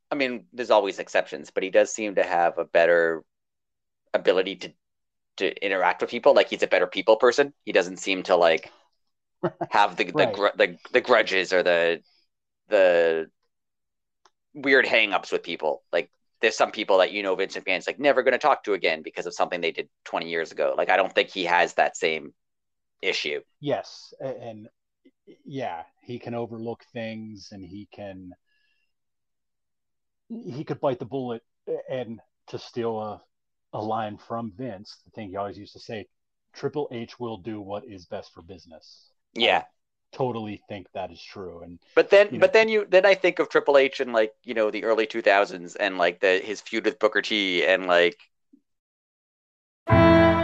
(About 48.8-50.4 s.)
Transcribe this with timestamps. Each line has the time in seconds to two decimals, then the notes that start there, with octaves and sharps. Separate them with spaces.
49.89 F2 A2 E4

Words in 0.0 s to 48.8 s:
I mean, there's always exceptions, but he does seem to have a better ability to to interact with people. Like he's a better people person. He doesn't seem to like have the the Right. gr- the, the grudges or the the weird hangups with people. Like there's some people that you know Vince McMahon's like never going to talk to again because of something they did 20 years ago. Like I don't think he has that same issue. yes and yeah he can overlook things and he can he could bite the bullet and to steal a, a line from vince the thing he always used to say triple h will do what is best for business Yeah. Totally think that is true and But then, you know- but then you then I think of Triple H in like you know the early two thousands and like the his feud with Booker T and like